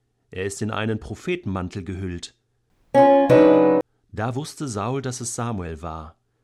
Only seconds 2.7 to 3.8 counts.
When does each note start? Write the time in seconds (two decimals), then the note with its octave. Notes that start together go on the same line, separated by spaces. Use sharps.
2.94 C#4 F4
3.29 C#3 F#3 D4 D#4 B4